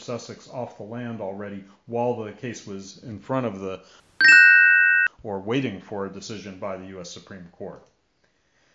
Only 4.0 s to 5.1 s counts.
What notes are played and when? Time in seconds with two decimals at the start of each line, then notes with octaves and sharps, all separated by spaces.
4.21 G6
4.24 A#6
4.28 E7
4.32 F#6